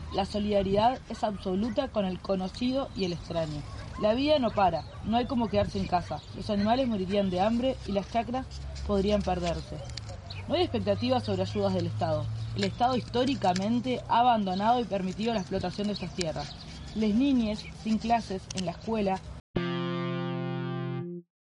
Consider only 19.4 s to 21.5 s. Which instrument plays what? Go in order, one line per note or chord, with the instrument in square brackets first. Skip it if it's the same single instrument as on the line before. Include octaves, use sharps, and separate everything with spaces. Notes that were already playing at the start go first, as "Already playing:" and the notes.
[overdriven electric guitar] C3 [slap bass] F3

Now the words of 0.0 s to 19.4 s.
La solidaridad es absoluta con el conocido y el extraño. La vida no para, no hay como quedarse en casa. Los animales morirían de hambre y las chacras podrían perderse. No hay expectativas sobre ayudas del Estado. El Estado históricamente ha abandonado y permitido la explotación de estas tierras. Las niñas, sin clases en la escuela,